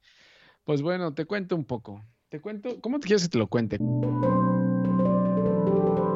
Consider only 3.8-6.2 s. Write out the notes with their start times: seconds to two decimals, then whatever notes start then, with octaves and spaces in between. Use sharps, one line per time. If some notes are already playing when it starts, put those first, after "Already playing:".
Already playing: B2 A3 D4
4.03 B4
4.23 F#3 C4 C5
4.84 F#3 A3 C4 C5
4.99 C5
5.05 D5
5.25 C5
5.37 A4
5.46 E3 A3 D4 B4
5.67 G4
5.76 A4
5.87 B4
5.97 C5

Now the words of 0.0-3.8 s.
Pues bueno, te cuento un poco. Te cuento, ¿cómo te quieres que te lo cuente?